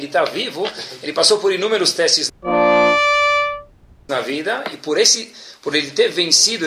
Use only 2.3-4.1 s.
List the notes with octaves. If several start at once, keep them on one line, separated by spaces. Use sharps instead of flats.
F3 A#3 D4 D5